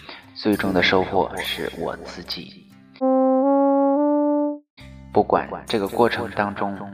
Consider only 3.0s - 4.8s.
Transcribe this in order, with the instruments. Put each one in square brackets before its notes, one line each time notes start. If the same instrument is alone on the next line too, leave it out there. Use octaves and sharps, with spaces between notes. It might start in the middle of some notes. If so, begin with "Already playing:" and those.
Already playing: [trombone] C4
C#4
D4